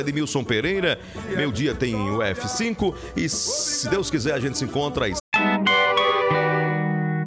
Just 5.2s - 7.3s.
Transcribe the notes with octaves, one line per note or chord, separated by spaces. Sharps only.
G3 G#3 B3 D#4 E5 A5
G4 B4 D5 F#5 C6
G#4 C#6
D#3 F#4
G3